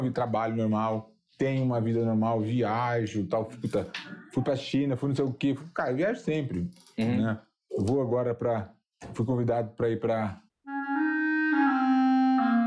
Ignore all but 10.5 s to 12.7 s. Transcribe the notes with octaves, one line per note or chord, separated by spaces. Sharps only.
C#4
C#4
D#4
C#4
C4
A#3